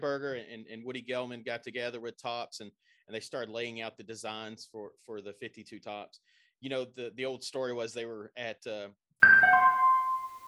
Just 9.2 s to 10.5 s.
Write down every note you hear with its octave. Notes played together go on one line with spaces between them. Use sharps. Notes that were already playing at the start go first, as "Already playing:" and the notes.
G6
G6
F#5
C6
C6